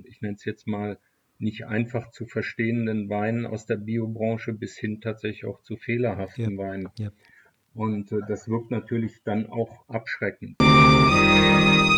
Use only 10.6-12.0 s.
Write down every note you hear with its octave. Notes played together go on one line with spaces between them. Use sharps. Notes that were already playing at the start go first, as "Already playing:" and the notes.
Already playing: D2 C3 D#3 D6
F2 D#3 G3 D#6